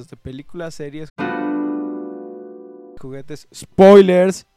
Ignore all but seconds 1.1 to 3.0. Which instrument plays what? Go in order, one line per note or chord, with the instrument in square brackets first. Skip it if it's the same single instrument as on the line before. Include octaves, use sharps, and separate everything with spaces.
[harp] G3 A3 B3 D4 F4 F#4